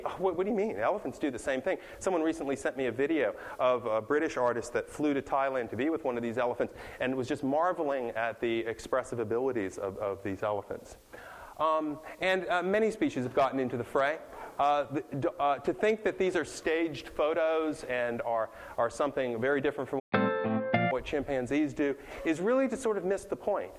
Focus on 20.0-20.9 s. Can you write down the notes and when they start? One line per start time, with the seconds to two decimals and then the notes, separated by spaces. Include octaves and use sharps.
20.14 A2 G3 C4 A4 C5
20.44 A2 A3 C4
20.74 A#2 F3 D5 F5